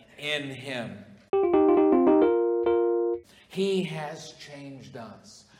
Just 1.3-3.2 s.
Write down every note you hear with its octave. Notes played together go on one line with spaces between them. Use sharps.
G4
F4
D#4 G4
F4
D#4 G4
C4 F4
D#4 G4
F4 A#4
F4 A#4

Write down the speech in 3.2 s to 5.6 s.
He has changed us.